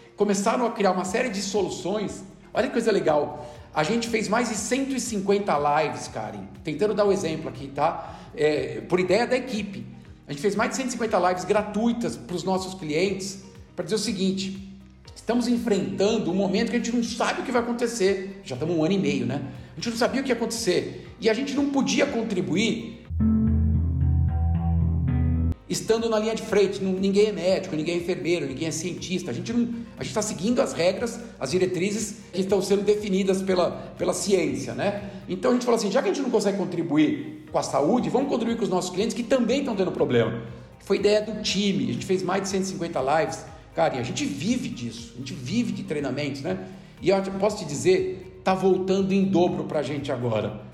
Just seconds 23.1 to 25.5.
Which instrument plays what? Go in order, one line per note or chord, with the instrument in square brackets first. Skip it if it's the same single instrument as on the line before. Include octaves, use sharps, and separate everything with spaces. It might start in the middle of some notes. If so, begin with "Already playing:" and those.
Already playing: [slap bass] E2
C3 A3
E2
C3
E2
E2
E2
C3
E2 B3
C3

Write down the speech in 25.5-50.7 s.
estando na linha de frente. Ninguém é médico, ninguém é enfermeiro, ninguém é cientista. A gente está seguindo as regras, as diretrizes que estão sendo definidas pela, pela ciência, né? Então a gente falou assim, já que a gente não consegue contribuir com a saúde, vamos contribuir com os nossos clientes que também estão tendo problema. Foi ideia do time. A gente fez mais de 150 lives. Cara, e a gente vive disso. A gente vive de treinamentos, né? E eu posso te dizer, tá voltando em dobro para a gente agora.